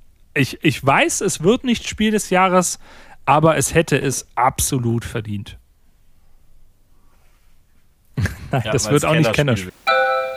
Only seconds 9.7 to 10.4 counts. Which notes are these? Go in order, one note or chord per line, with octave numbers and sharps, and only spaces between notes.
C5 E5 G5 E6 F#6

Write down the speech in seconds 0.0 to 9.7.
ich, ich weiß, es wird nicht Spiel des Jahres, aber es hätte es absolut verdient. Nein, Ja, das wird auch nicht Kennerspiel Kennerspiel.